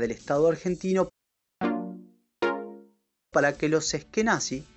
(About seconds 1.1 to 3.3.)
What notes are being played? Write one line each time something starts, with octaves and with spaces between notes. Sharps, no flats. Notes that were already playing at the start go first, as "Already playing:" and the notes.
F#3 A#3 D4 F4
G#3 C#4 F4 A#4